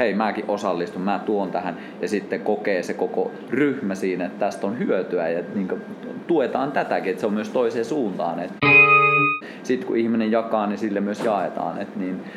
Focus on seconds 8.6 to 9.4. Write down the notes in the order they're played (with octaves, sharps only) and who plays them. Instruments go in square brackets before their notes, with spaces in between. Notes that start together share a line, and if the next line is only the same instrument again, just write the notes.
[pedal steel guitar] D3 G#4 [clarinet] D#6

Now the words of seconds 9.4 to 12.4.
Sitten kun ihminen jakaa, niin sille myös jaetaan. Et niin